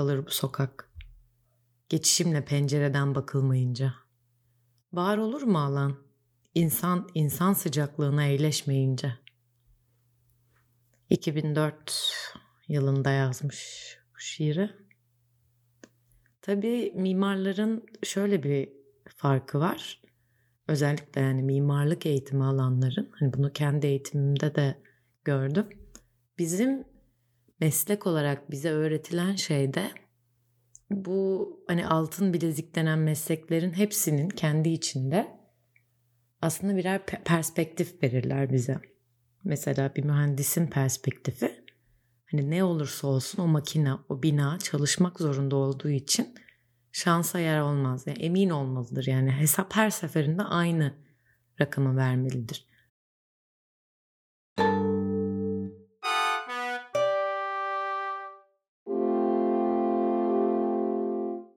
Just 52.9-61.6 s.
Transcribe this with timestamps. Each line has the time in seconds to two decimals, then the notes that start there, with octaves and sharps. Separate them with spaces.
54.58 G2 A4 A#4 A5
56.03 F4 G4 A4 F#5 D#6
56.48 B3
56.95 G4 D5
58.88 A3 C4 F4 G4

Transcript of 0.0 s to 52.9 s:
alır bu sokak? Geçişimle pencereden bakılmayınca. Var olur mu alan? İnsan insan sıcaklığına eğleşmeyince. 2004 yılında yazmış bu şiiri. Tabii mimarların şöyle bir farkı var. Özellikle yani mimarlık eğitimi alanların, hani bunu kendi eğitimimde de gördüm. Bizim meslek olarak bize öğretilen şey de bu hani altın bilezik denen mesleklerin hepsinin kendi içinde aslında birer perspektif verirler bize. Mesela bir mühendisin perspektifi hani ne olursa olsun o makine, o bina çalışmak zorunda olduğu için şansa yer olmaz. Yani emin olmalıdır. Yani hesap her seferinde aynı rakamı vermelidir.